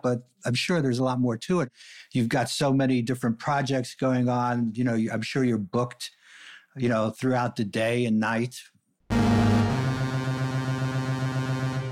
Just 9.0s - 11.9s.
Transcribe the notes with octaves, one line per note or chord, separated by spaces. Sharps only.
G1 G#2 A#3
C3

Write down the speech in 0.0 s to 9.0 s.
But I'm sure there's a lot more to it. You've got so many different projects going on. You know, I'm sure you're booked, you know, throughout the day and night.